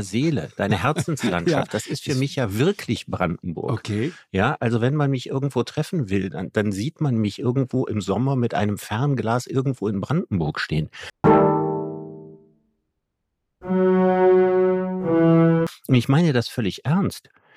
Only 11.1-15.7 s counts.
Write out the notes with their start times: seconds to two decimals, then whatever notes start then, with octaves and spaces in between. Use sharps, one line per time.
11.24 D#3 G3 A3 A4
13.64 F#3
15.04 E3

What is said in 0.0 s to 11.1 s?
Seele, deine Herzenslandschaft, Ja. das ist für mich ja wirklich Brandenburg. Okay. Ja, also wenn man mich irgendwo treffen will, dann, dann sieht man mich irgendwo im Sommer mit einem Fernglas irgendwo in Brandenburg stehen.